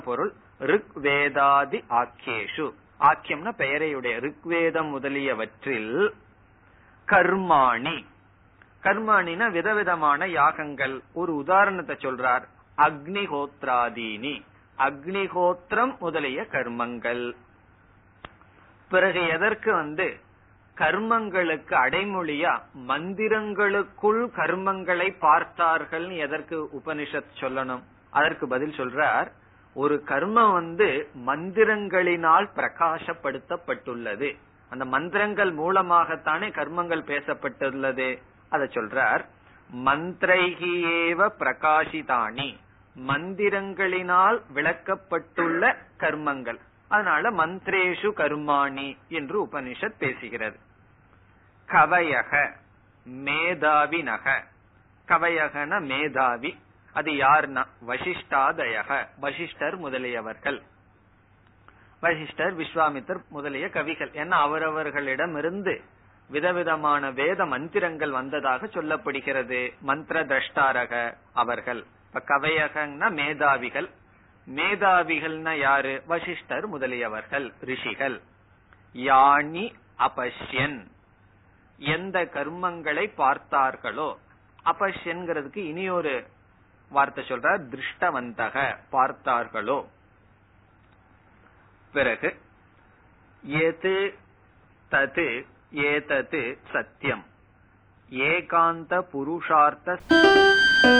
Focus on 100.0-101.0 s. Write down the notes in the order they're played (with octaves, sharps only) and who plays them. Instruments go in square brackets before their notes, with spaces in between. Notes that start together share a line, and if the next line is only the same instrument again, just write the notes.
[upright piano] E4 [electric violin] G6
[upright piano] G4
G4
B3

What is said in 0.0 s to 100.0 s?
பொருள். ரிக் வேதாதி ஆக்கியேஷு. ஆக்கியம்னா பெயரையுடைய. ரிக்வேதம் முதலியவற்றில் கர்மாணி. கர்மாணினா விதவிதமான யாகங்கள். ஒரு உதாரணத்தை சொல்றார். அக்னிஹோத்ராதீனி. அக்னிகோத்திரம் முதலிய கர்மங்கள். பிறகு எதற்கு வந்து கர்மங்களுக்கு அடைமொழியா மந்திரங்களுக்குள் கர்மங்களை பார்த்தார்கள் எதற்கு உபனிஷத் சொல்லணும்? அதற்கு பதில் சொல்றார் ஒரு கர்மம் வந்து மந்திரங்களினால் பிரகாசப்படுத்தப்பட்டுள்ளது. அந்த மந்திரங்கள் மூலமாகத்தானே கர்மங்கள் பேசப்பட்டுள்ளது. அத சொல்றார் மந்திரைகியேவ பிரகாசிதானி மந்திரங்களினால் விளக்கப்பட்டுள்ள கர்மங்கள். அதனால மந்திரேஷு கர்மாணி என்று உபனிஷத் பேசுகிறது. கவையக மேதாவி நக கவையகன மேதாவி அது யார்னா? வசிஷ்டாதயக வசிஷ்டர் முதலியவர்கள். வசிஷ்டர் விஸ்வாமித்தர் முதலிய கவிகள். ஏன்னா அவரவர்களிடமிருந்து விதவிதமான வேத மந்திரங்கள் வந்ததாக சொல்லப்படுகிறது. மந்திர திரஷ்டாரக அவர்கள். இப்ப கவையகன்னா மேதாவிகள். மேதாவிகள்னா யாரு? வசிஷ்டர் முதலியவர்கள் ரிஷிகள். யானி அபஷ்யன். எந்த கர்மங்களை பார்த்தார்களோ அபஷ்யன்கிறதுக்கு இனி ஒரு வார்த்தை சொல்ற திருஷ்டவந்தக பார்த்தார்களோ. பிறகு எது தது ஏதது சத்தியம். ஏகாந்த புருஷார்த்த